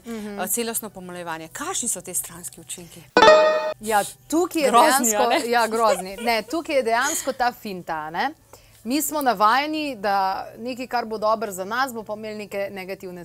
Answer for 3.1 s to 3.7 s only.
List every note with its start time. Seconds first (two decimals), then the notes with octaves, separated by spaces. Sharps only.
3.17 B4
3.22 A4
3.27 D#5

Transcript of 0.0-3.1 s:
Uh -huh. uh, celostno pomolevanje. Kakšni so te stranski učinki?